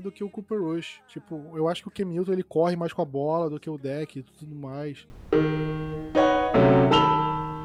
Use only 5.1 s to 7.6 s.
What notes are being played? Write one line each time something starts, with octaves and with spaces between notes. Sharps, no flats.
D#3
D#4 B4 C#5 F#5
D2 C3 F#3 A3 C#4
D#3 A5 B5 E6 F7 G7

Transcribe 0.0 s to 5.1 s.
do que o Cooper Rush. Tipo, eu acho que o Ken Newton ele corre mais com a bola do que o deck e tudo mais.